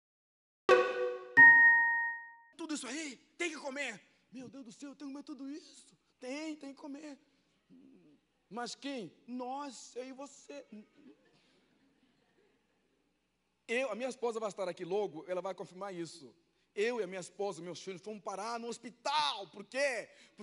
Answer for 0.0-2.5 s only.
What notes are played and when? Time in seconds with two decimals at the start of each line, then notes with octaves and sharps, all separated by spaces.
0.69 F#4 B4
1.37 A#5 A#6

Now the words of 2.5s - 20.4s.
tudo isso aí, tem que comer. Meu Deus do céu, tem que comer tudo isso. Tem, tem que comer. Mas quem? Nós, eu e você. Eu, a minha esposa vai estar aqui logo, ela vai confirmar isso. Eu e a minha esposa, meus filhos, fomos parar no hospital. Por quê? Porque